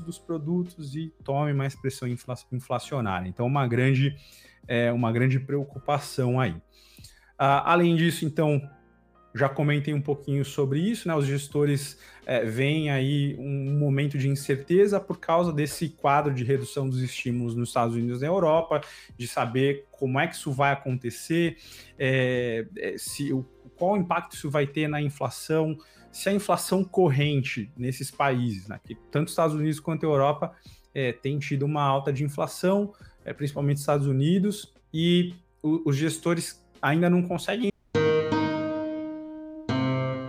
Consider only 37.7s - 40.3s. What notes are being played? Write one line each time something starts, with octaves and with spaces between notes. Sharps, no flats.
D#3
D#4
C3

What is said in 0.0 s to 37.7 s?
dos produtos e tome mais pressão infla inflacionária. Então, uma grande, é, uma grande preocupação aí. Ah, além disso, então, já comentei um pouquinho sobre isso, né? Os gestores é, veem aí um momento de incerteza por causa desse quadro de redução dos estímulos nos Estados Unidos e na Europa, de saber como é que isso vai acontecer, é, é, se o, qual impacto isso vai ter na inflação, se a inflação corrente nesses países, né? Que tanto os Estados Unidos quanto a Europa é, tem tido uma alta de inflação, é, principalmente Estados Unidos, e o, os gestores ainda não conseguem